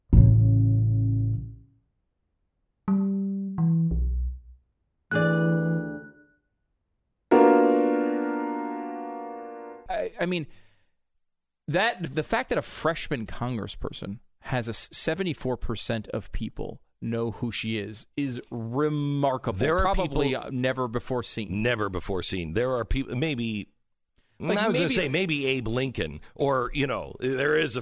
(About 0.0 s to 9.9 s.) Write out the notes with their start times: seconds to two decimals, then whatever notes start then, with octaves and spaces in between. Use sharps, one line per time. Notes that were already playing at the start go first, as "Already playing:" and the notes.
0.13 A1 C#3
2.88 G3
3.58 E3
3.91 B1
5.11 D2 E3 G#4 D5 F#6
7.31 A#3 B3 D4 F4 F#4 A#4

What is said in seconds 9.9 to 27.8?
I, I mean, that the fact that a freshman congressperson has a seventy four percent of people know who she is is remarkable. There are probably people- never before seen. Never before seen. There are people, maybe. Mm. Like I was going to say maybe Abe Lincoln, or you know, there is a